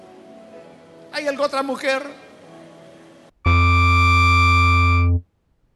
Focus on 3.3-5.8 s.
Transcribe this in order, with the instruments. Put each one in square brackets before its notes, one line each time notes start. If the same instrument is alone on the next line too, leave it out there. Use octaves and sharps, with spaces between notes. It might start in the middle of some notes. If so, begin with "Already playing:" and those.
[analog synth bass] F2 [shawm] D6